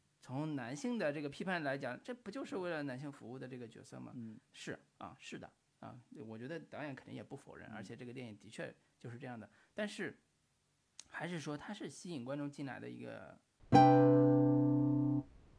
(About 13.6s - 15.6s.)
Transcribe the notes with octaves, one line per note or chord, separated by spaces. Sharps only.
C3 D4 B4 G5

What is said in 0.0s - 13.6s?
从男性的这个批判来讲，这不就是为了男性服务的这个角色吗？嗯，是啊，是的啊，我觉得导演肯定也不否认，而且这个电影的确就是这样的，但是还是说它是吸引观众进来的一个